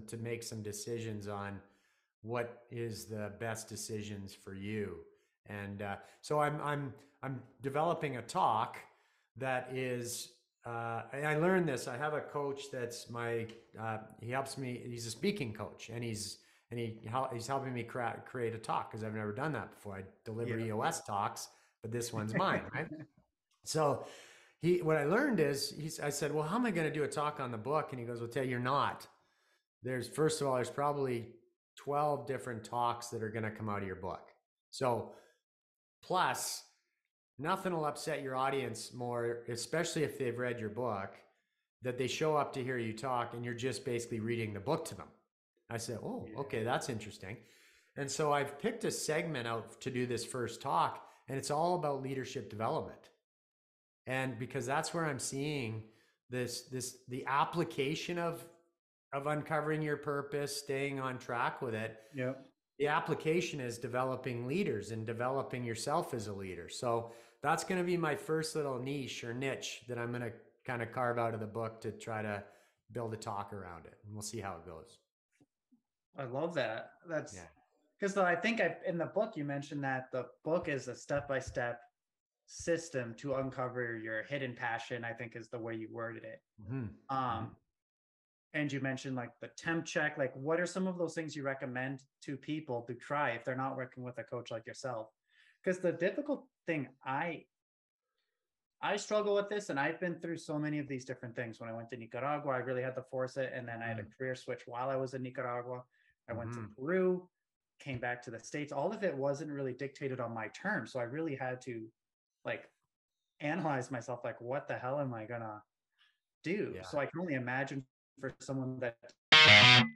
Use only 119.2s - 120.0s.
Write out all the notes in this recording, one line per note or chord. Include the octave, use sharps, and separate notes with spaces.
D#3
G#2
B2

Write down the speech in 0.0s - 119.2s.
to make some decisions on what is the best decisions for you. And uh, so I'm I'm I'm developing a talk that is uh, I learned this. I have a coach that's my uh, he helps me. He's a speaking coach, and he's and he he's helping me cra- create a talk because I've never done that before. I deliver yeah. EOS talks, but this one's mine, right? So he what I learned is he's I said, well, how am I going to do a talk on the book? And he goes, well, tell you, you're not. There's first of all, there's probably 12 different talks that are going to come out of your book. So plus nothing will upset your audience more, especially if they've read your book, that they show up to hear you talk and you're just basically reading the book to them. I said, Oh, okay, that's interesting. And so I've picked a segment out to do this first talk, and it's all about leadership development. And because that's where I'm seeing this, this the application of of uncovering your purpose, staying on track with it. Yeah. The application is developing leaders and developing yourself as a leader. So that's going to be my first little niche or niche that I'm going to kind of carve out of the book to try to build a talk around it. And we'll see how it goes. I love that. That's because yeah. I think I in the book you mentioned that the book is a step by step system to uncover your hidden passion. I think is the way you worded it. Mm-hmm. Um, and you mentioned like the temp check. Like, what are some of those things you recommend to people to try if they're not working with a coach like yourself? Because the difficult thing I I struggle with this, and I've been through so many of these different things. When I went to Nicaragua, I really had to force it, and then I had a mm. career switch while I was in Nicaragua. I went mm-hmm. to Peru, came back to the States. All of it wasn't really dictated on my terms. So I really had to like analyze myself like, what the hell am I gonna do? Yeah. So I can only imagine for someone that